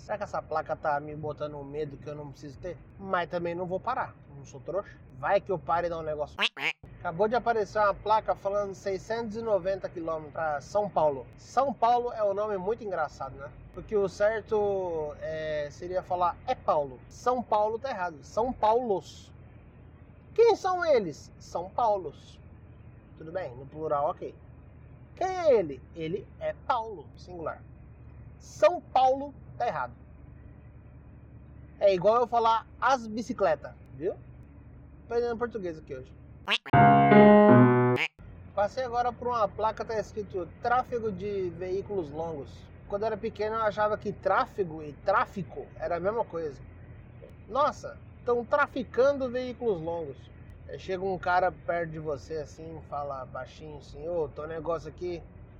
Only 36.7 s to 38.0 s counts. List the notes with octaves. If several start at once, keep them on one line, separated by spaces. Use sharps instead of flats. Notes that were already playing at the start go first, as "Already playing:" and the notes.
C#2
G#3
B2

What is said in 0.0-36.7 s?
Será que essa placa tá me botando um medo que eu não preciso ter? Mas também não vou parar. Não sou trouxa. Vai que eu pare e dar um negócio. Acabou de aparecer uma placa falando 690 km para São Paulo. São Paulo é um nome muito engraçado, né? Porque o certo é, seria falar é Paulo. São Paulo tá errado. São Paulos. Quem são eles? São Paulos. Tudo bem, no plural, ok. Quem é ele? Ele é Paulo, singular. São Paulo tá errado. É igual eu falar as bicicletas, viu? Aprendendo português aqui hoje.